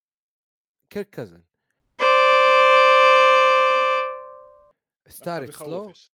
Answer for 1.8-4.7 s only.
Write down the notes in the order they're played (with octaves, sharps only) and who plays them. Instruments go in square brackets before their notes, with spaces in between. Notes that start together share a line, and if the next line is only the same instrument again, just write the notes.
[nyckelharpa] C5 D5